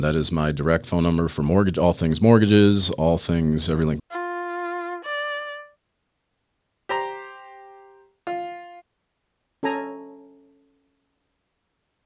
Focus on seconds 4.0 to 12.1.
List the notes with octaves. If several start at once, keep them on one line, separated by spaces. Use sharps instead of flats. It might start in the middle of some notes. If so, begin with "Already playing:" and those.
F4
D5
G4 C5 A#5
F4
C#4 A4 G#5 A#5